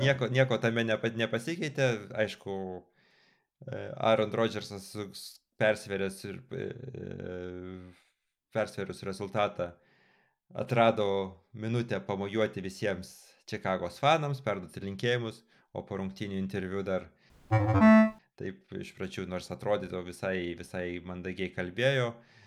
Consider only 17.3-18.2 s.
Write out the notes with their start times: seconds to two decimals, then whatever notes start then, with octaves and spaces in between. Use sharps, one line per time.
17.52 A2
17.59 G#2
17.66 A2
17.73 G2
17.80 A3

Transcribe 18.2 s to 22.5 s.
taip iš pradžių, nors atrodytų visai, visai mandagiai kalbėjo,